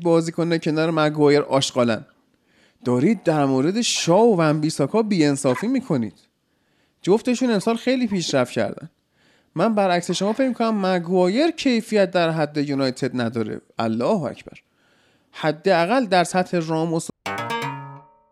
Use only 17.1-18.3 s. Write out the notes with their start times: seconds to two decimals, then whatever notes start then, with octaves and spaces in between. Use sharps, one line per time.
17.26 G2
17.38 A#2
17.50 A#3
17.62 C#3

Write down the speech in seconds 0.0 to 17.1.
بازی کنه کنار مگوایر آشغالن. دارید در مورد شا و ونبیساکا بیانصافی می‌کنید. جفتشون امسال خیلی پیشرفت کردن. من برعکس شما فکر می‌کنم مگوایر کیفیت در حد یونایتد نداره. الله اکبر. حداقل در سطح راموس